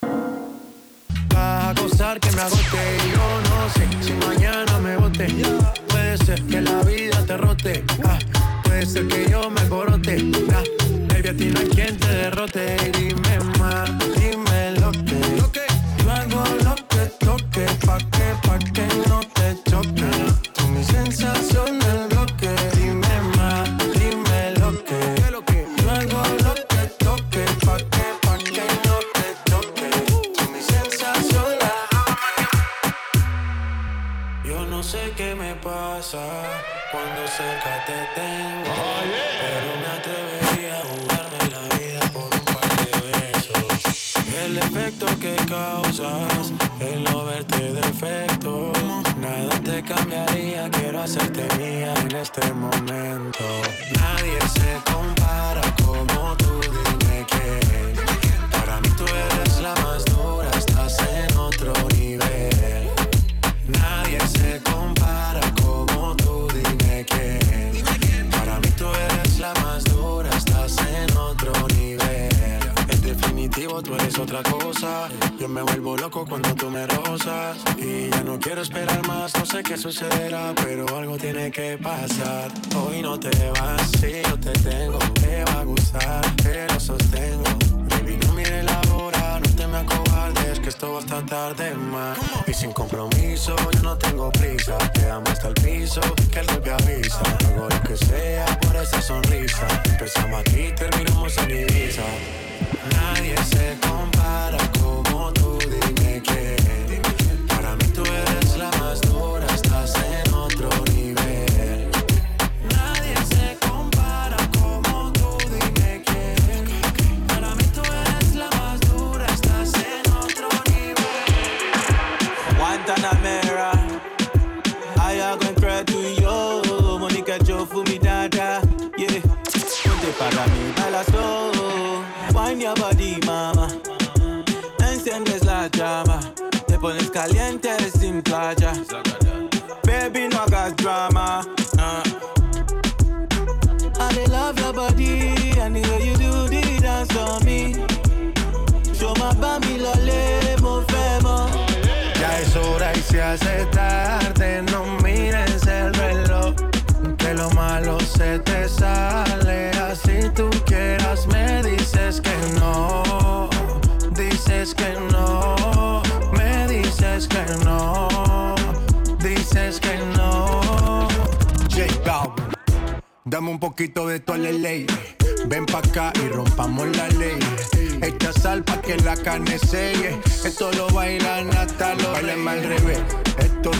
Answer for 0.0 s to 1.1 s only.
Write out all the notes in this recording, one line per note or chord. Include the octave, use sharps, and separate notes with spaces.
A#3 B3 C#4 D#4 F5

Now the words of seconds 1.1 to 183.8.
Vas a gozar que me agote. Yo no sé si mañana me bote. Que la vida te rote. Ah, puede ser que yo me corote. Ah, baby, a ti quien te derrote. Dime más, dime lo que. Yo hago lo que toque. Pa' que, pa' que no te choque. Mía qué sucederá, pero algo tiene que pasar. Hoy no te vas, si yo te tengo, te va a gustar, te lo sostengo. Baby, no mire la hora, no te me acobardes, que esto va hasta tarde más. Y sin compromiso, yo no tengo prisa. Te amo hasta el piso, que el golpe avisa. Hago lo que sea por esa sonrisa. Empezamos aquí, terminamos en Ibiza. Nadie se compara como tú, dime quién. La más dura, estás en otro nivel. Nadie se compara como tú, dime quién. Para mí tú eres la más dura, estás en otro nivel. Guantanamera. Hago en tú y yo. Mónica, yo fumi dada. Yeah. Ponte para mí, baila solo. Wine your body, mama. Enciendes la llama. Te pones caliente sin playa. Baby, no hagas drama. Uh. I dey love your body and the way you do the dance on me. Show my bami lole, mo fẹ́ mọ̀. Ya es hora y se hace un poquito de tu ley. Ven pa' acá y rompamos la ley. Echa sal pa' que la carne selle. Esto lo bailan hasta los Bailame al revés. Esto